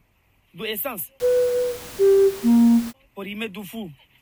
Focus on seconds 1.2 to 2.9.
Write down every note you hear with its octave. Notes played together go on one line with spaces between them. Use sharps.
B4
G4
A#3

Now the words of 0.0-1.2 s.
de essence